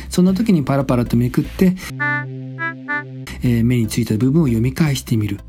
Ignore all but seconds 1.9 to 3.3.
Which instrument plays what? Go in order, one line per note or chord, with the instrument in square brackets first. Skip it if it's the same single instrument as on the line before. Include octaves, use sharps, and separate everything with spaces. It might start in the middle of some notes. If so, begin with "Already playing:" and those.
Already playing: [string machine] C3
[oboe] D4
E4
D4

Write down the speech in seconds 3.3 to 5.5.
えー、目についた部分を読み返してみる。